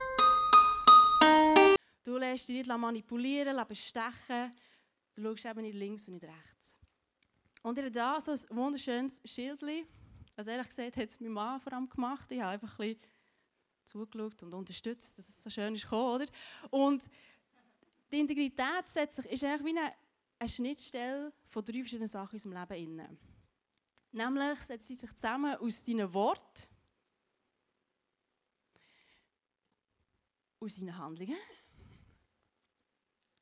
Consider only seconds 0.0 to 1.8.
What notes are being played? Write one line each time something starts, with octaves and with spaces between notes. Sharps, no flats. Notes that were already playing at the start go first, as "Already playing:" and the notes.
Already playing: C5
D#6
D#6
D#6
D#4
G4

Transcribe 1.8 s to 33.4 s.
Du lässt dich nicht manipulieren, bestechen Du schaust eben nicht links und nicht rechts. Und hat da so ein wunderschönes Schild. Also ehrlich gesagt hat es mein Mann vor allem gemacht. Ich habe einfach ein bisschen zugeschaut und unterstützt, dass es so schön ist gekommen, oder? Und die Integrität setzt sich, ist eigentlich wie eine, eine Schnittstelle von drei verschiedenen Sachen in unserem Leben. Innen. Nämlich setzt sie sich zusammen aus deinen Worten, aus deinen Handlungen